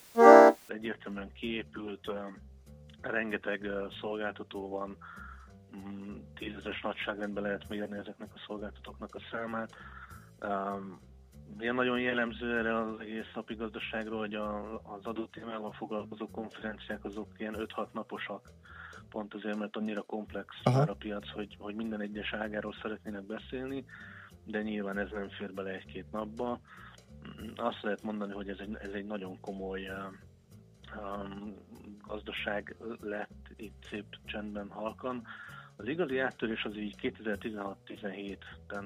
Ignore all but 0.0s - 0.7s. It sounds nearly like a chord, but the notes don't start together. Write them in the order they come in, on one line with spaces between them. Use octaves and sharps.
A#3 G4 D4 E4